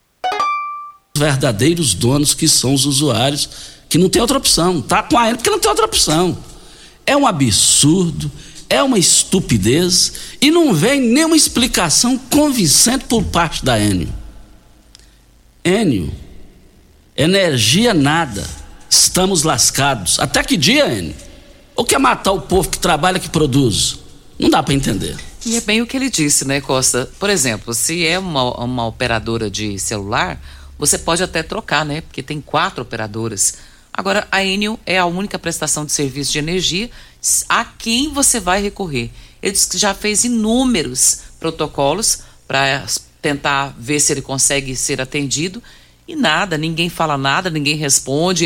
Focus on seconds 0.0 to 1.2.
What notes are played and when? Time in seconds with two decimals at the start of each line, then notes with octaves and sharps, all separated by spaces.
0.24 F#5
0.32 G#4
0.40 D6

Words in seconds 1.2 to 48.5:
verdadeiros donos, que são os usuários, que não tem outra opção. Está com a Enio porque não tem outra opção. É um absurdo, é uma estupidez e não vem nenhuma explicação convincente por parte da Enio. Enio, energia nada, estamos lascados. Até que dia, Enio? Ou quer matar o povo que trabalha, que produz? Não dá para entender. E é bem o que ele disse, né, Costa? Por exemplo, se é uma, uma operadora de celular, você pode até trocar, né? Porque tem quatro operadoras Agora, a Enel é a única prestação de serviço de energia a quem você vai recorrer. Ele disse que já fez inúmeros protocolos para tentar ver se ele consegue ser atendido. E nada, ninguém fala nada, ninguém responde,